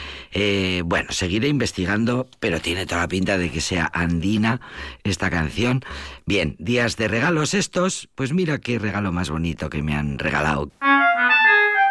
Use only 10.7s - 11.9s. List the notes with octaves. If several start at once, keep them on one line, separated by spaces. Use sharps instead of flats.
C#4
F5
B3
A5
G#4
G5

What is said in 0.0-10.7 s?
Eh, bueno, seguiré investigando, pero tiene toda la pinta de que sea andina esta canción. Bien, días de regalos estos, pues mira qué regalo más bonito que me han regalado,